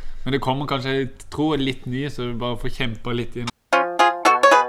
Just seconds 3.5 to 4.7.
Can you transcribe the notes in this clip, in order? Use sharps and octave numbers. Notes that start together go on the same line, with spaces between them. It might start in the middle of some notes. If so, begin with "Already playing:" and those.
F3 C#4 F4
F3 F4 G#4
B2 F#4 A4
C#5
B2 G#4 B4